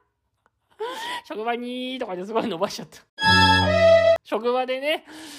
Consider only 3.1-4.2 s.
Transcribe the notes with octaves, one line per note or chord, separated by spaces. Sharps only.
F#2 A5 E6 G#6
D#5 E5